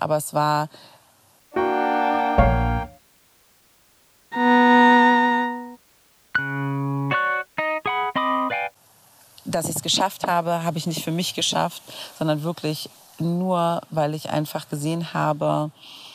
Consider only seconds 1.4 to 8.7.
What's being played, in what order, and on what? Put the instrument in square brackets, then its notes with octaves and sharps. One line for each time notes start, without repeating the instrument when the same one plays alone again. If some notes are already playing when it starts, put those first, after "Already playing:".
[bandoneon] A#3 G5 [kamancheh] D4 F#5 [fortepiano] F#4
[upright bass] A#1 F3 [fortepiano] C#5 F5
[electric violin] B3 A#5
[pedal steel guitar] C#3 F#6
F#4 C#5 D5 C#6 F#6
D#4 D#5
G#4 F#5 B5
C4 D#5 B5 D6 D#6
B4 D5 F5 G5 G#5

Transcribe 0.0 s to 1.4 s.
Aber es war,